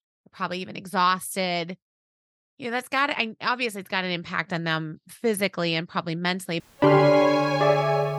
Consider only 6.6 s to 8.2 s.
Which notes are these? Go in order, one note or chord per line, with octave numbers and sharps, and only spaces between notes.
D3 D4 G4 C#5 G#5 B5 C6 F6
G#4 D5 E5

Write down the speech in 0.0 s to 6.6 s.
probably even exhausted, yeah, that's got I obviously it's got an impact on them physically and probably mentally,